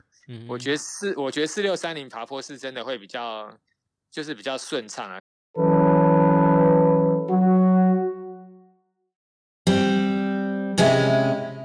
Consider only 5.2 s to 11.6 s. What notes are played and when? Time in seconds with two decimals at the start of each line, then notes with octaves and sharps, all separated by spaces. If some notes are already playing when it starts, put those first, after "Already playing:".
5.58 E3 F#3 C#4 A4 B4
7.29 F#3 F#4
9.67 G3 C4
10.78 C3 G#3 C#4 E4